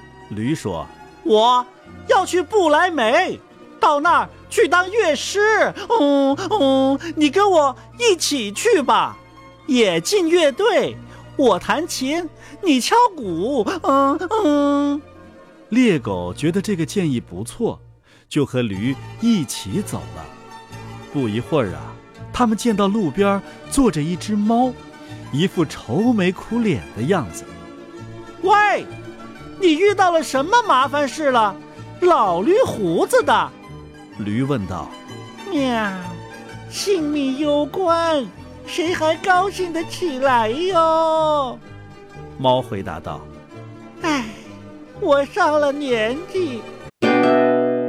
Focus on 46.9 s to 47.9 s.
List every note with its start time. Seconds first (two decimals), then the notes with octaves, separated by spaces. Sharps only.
47.02 B2 D4 G5 C6
47.23 E5